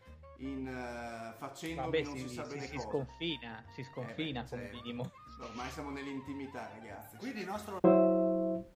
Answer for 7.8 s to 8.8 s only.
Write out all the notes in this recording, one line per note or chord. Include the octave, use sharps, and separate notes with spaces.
F#3 E4 C5 E5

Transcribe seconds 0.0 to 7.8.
in, uh, facendomi Vabbè, non si, si, sa bene si cosa. sconfina, si sconfina Eh, come certo. minimo. Ormai siamo nell'intimità, ragazzi. Quindi il nostro